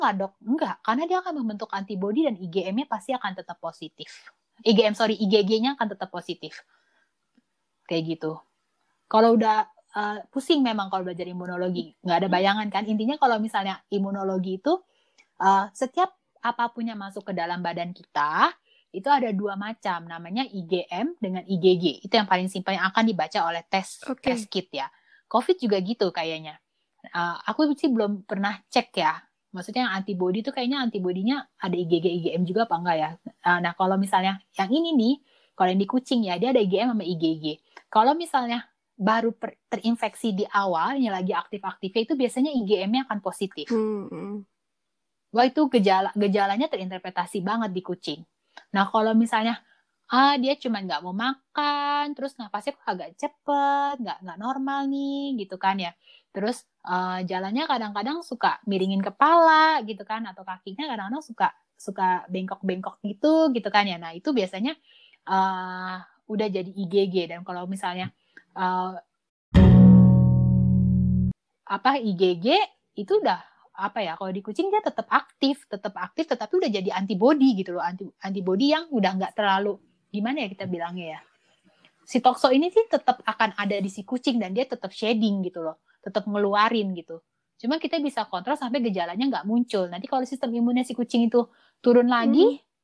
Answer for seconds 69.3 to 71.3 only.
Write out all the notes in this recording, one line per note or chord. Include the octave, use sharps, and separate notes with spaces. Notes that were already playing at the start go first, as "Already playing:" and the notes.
E1 F#3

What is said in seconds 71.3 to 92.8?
apa IgG itu udah apa ya kalau di kucing dia tetap aktif tetap aktif tetapi udah jadi antibody gitu loh anti antibody yang udah nggak terlalu gimana ya kita bilangnya ya si tokso ini sih tetap akan ada di si kucing dan dia tetap shading gitu loh, tetap ngeluarin gitu. Cuma kita bisa kontrol sampai gejalanya nggak muncul. Nanti kalau sistem imunnya si kucing itu turun lagi,